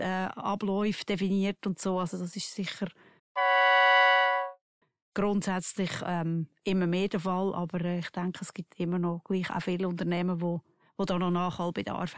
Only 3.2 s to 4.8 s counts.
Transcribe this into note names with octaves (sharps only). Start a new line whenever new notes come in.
C#5 F#5 B5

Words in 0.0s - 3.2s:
äh, Abläufe definiert und so. Also das ist sicher